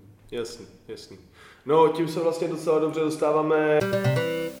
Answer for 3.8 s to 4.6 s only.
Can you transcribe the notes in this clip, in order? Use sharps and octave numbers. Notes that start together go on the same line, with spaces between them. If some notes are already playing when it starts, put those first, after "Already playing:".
G3
G3
C3
E3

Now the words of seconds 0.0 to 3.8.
Jasný, jasný. No, tím se vlastně docela dobře dostáváme